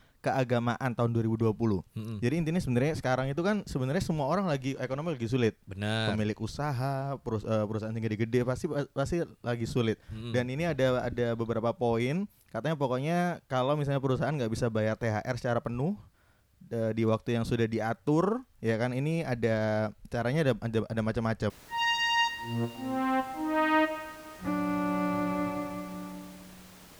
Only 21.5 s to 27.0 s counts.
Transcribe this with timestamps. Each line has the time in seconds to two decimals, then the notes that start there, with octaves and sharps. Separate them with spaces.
21.70 A#5
22.41 A#2
22.77 C4
23.36 D#4
24.41 F#3 D4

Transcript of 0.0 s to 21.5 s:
keagamaan tahun 2020. Mm-mm. Jadi intinya sebenarnya sekarang itu kan sebenarnya semua orang lagi ekonomi lagi sulit. Benar. Pemilik usaha, perus- eh, perusahaan yang gede-gede pasti pasti lagi sulit. Mm-mm. Dan ini ada ada beberapa poin katanya pokoknya kalau misalnya perusahaan nggak bisa bayar THR secara penuh uh, di waktu yang sudah diatur ya kan ini ada caranya ada ada, ada macam-macam